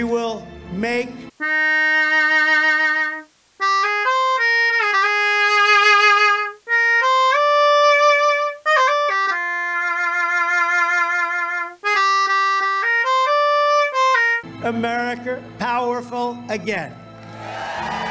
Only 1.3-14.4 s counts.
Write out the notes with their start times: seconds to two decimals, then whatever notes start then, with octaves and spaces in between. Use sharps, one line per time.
1.42 D#4
3.61 G4
3.83 G#4
4.05 C5
4.39 A#4
4.71 A#4
4.83 G#4
4.93 G4
5.03 G#4
6.69 A#4
7.02 C5
7.35 D5
8.66 D#5
8.77 C5
8.88 D5
9.10 G4
9.28 G4
9.31 F4
11.84 G#4
11.95 G4
12.28 G4
12.61 G4
12.83 A#4
13.05 C5
13.27 D5
13.93 C5
14.15 A#4